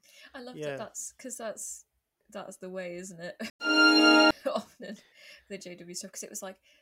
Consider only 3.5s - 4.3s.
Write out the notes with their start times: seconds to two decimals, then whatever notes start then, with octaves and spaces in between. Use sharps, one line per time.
3.65 A#3 D#4 G#4 F6